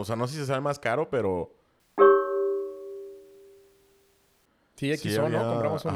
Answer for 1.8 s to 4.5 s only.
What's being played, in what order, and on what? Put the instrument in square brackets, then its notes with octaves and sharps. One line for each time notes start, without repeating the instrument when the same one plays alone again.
[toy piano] D#4 G4 A#4 C#5 C#6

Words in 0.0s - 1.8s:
O sea, no sé si será el más caro, pero...